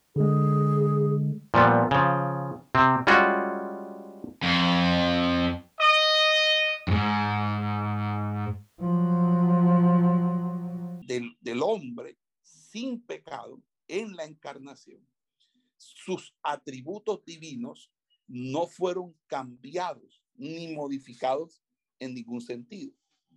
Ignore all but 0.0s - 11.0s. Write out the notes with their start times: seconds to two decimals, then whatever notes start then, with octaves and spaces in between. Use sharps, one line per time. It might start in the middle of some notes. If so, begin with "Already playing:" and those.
0.16 D3 G#3 G#4
1.54 A#2 F3 G3 B3
1.91 C#3 F3
2.75 C3 C4
3.07 G3 G#3 C#4 F4 F#4
4.43 F2
5.80 D#5
6.88 F2 G#2
8.81 F3 F#3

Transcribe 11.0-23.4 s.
del, del hombre sin pecado en la encarnación, sus atributos divinos no fueron cambiados ni modificados en ningún sentido.